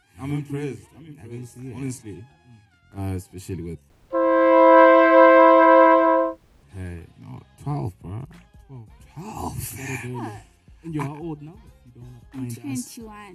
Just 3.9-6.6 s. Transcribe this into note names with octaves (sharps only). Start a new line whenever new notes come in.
E4 C5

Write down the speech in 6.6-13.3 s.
her, you know, 12, bro. 12. 12. Started early. And you're how old now? If you don't I'm 21.